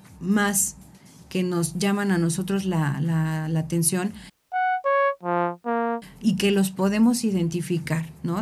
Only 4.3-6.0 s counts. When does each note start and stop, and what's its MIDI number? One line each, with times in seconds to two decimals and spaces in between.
4.53 4.76 78
4.85 5.10 73
5.23 5.51 53
5.66 5.96 58